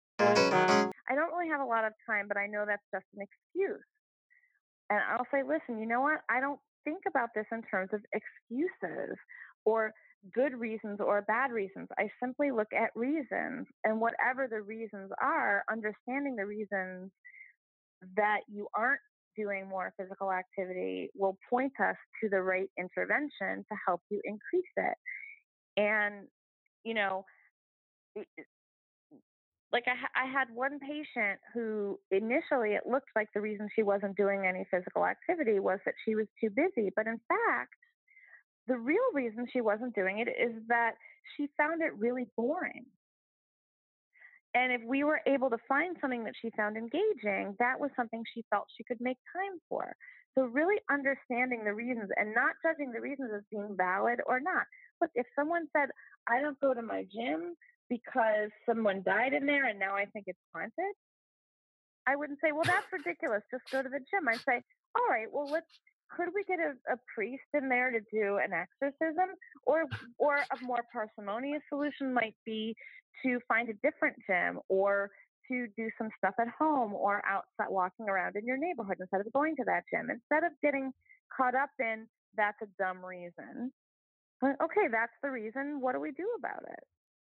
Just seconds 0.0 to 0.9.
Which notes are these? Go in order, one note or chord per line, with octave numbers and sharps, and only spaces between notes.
A#2 G#3
F#3 C#4 F#4 B4
D#3 F#3
G#3 C#4 G#4